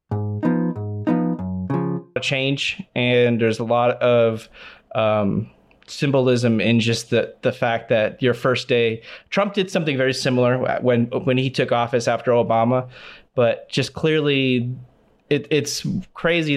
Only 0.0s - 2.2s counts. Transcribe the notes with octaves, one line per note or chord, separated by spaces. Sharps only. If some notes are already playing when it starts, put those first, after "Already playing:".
G#2
F3 B3 D#4
G#2
F3 B3 D#4
F#2
C#3 F3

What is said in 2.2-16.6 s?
of change, and there's a lot of um, symbolism in just the the fact that your first day, Trump did something very similar when when he took office after Obama but just clearly it, it's crazy